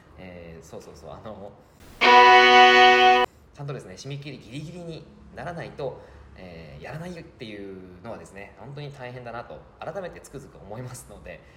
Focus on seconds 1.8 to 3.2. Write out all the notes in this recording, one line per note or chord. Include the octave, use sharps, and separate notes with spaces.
B3 F#4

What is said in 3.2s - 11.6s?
ちゃんとですね締め切りギリギリにならないとえー、やらないっていうのはですね本当に大変だなと改めてつくづく思いますので